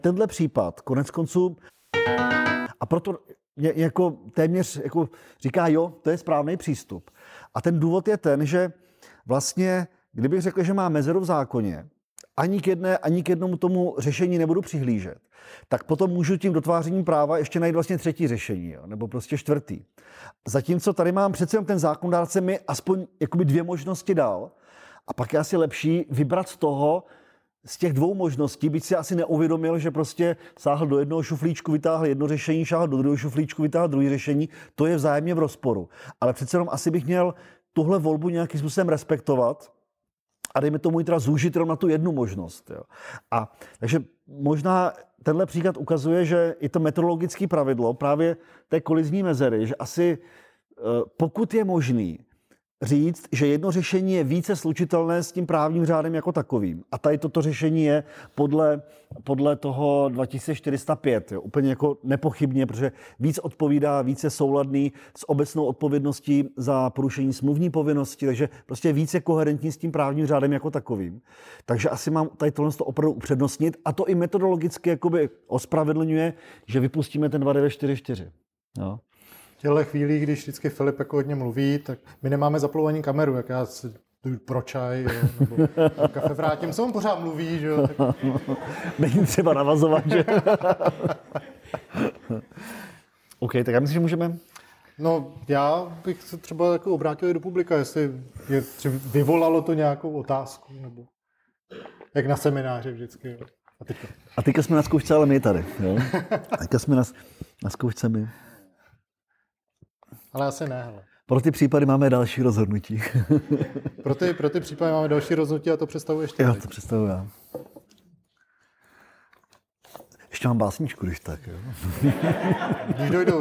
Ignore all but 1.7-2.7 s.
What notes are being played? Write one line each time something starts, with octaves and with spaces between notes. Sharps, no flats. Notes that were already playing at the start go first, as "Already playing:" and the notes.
A#4
B2
B3
D#4
E4